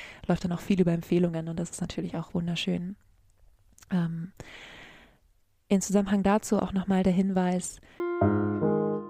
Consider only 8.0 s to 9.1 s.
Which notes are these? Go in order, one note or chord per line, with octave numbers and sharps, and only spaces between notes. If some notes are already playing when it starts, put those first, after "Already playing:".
Already playing: F4
G#2
D#3 G#3